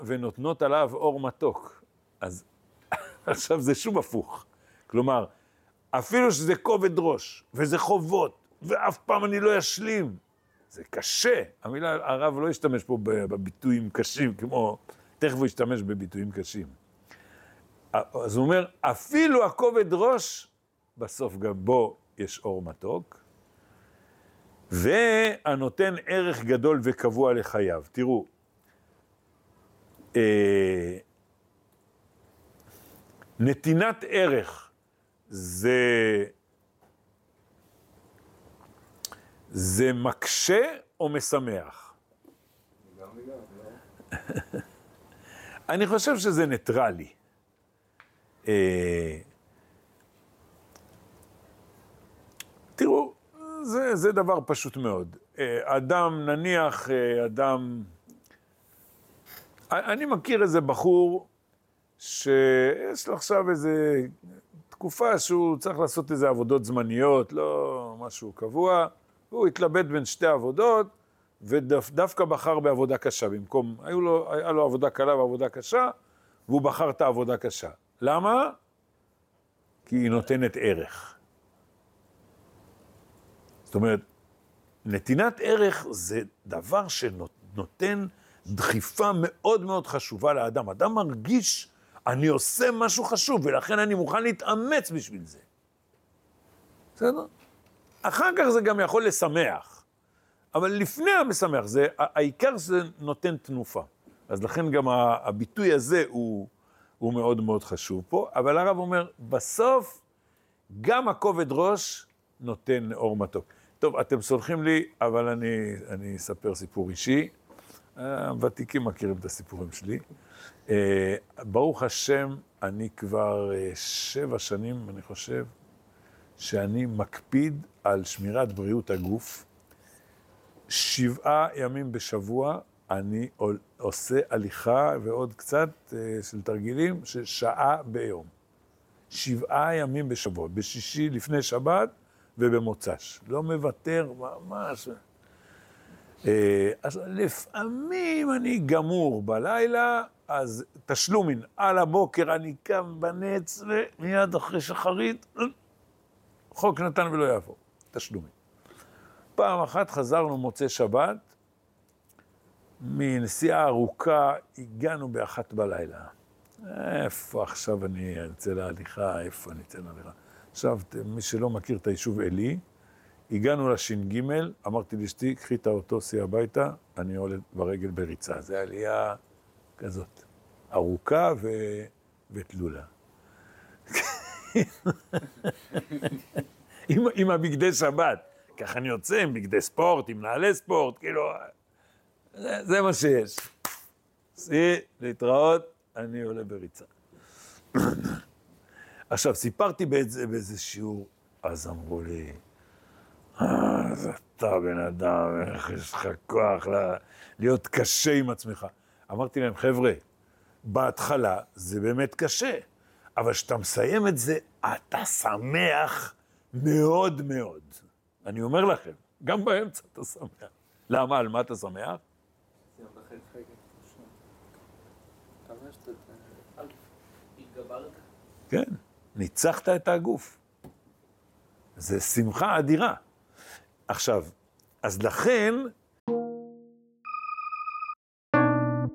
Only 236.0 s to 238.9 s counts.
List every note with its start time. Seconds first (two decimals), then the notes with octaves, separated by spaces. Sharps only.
236.08 A#3
237.05 D#6
238.34 B2 C4 D4 D#4 C#5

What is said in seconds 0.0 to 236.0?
ונותנות עליו אור מתוק. אז עכשיו זה שוב הפוך. כלומר, אפילו שזה כובד ראש, וזה חובות, ואף פעם אני לא אשלים, זה קשה. המילה, הרב לא השתמש פה בביטויים קשים, כמו, תכף הוא ישתמש בביטויים קשים. אז הוא אומר, אפילו הכובד ראש, בסוף גם בו יש אור מתוק, והנותן ערך גדול וקבוע לחייו. תראו, אה, נתינת ערך זה, זה מקשה או משמח? אני חושב שזה ניטרלי. אה, תראו, זה, זה דבר פשוט מאוד. אה, אדם, נניח, אדם... אני מכיר איזה בחור שיש לו עכשיו איזה תקופה שהוא צריך לעשות איזה עבודות זמניות, לא משהו קבוע, הוא התלבט בין שתי עבודות, ודווקא בחר בעבודה קשה במקום, היו לו, היה לו עבודה קלה ועבודה קשה, והוא בחר את העבודה קשה. למה? כי היא נותנת ערך. זאת אומרת, נתינת ערך זה דבר שנותן דחיפה מאוד מאוד חשובה לאדם. אדם מרגיש, אני עושה משהו חשוב, ולכן אני מוכן להתאמץ בשביל זה. בסדר? אחר כך זה גם יכול לשמח, אבל לפני המשמח, זה, העיקר זה נותן תנופה. אז לכן גם הביטוי הזה הוא, הוא מאוד מאוד חשוב פה, אבל הרב אומר, בסוף גם הכובד ראש נותן אור מתוק. טוב, אתם סולחים לי, אבל אני, אני אספר סיפור אישי. הוותיקים מכירים את הסיפורים שלי. אה, ברוך השם, אני כבר אה, שבע שנים, אני חושב, שאני מקפיד על שמירת בריאות הגוף. שבעה ימים בשבוע אני עושה הליכה ועוד קצת אה, של תרגילים של שעה ביום. שבעה ימים בשבוע, בשישי לפני שבת ובמוצ"ש. לא מוותר, ממש. אה, אז לפעמים אני גמור בלילה, אז תשלומין, על הבוקר אני קם בנץ ומיד אחרי שחרית, חוק נתן ולא יעבור, תשלומין. פעם אחת חזרנו מוצאי שבת, מנסיעה ארוכה הגענו באחת בלילה. איפה עכשיו אני אצא להליכה, איפה אני אצא להליכה? עכשיו, מי שלא מכיר את היישוב עלי, הגענו לש"ג, אמרתי לאשתי, קחי את האוטו, סעי הביתה, אני עולה ברגל בריצה. זו עלייה כזאת, ארוכה ו... ותלולה. עם, עם הבגדי שבת, ככה אני יוצא עם בגדי ספורט, עם נעלי ספורט, כאילו, זה, זה מה שיש. סעי, להתראות, אני עולה בריצה. עכשיו, סיפרתי באיזה, באיזה שיעור, אז אמרו לי, אה, אז אתה בן אדם, איך יש לך כוח לה, להיות קשה עם עצמך. אמרתי להם, חבר'ה, בהתחלה זה באמת קשה, אבל כשאתה מסיים את זה, אתה שמח מאוד מאוד. אני אומר לכם, גם באמצע אתה שמח. למה? על מה אתה שמח? כן, ניצחת את הגוף. זה שמחה אדירה. עכשיו, אז לכן,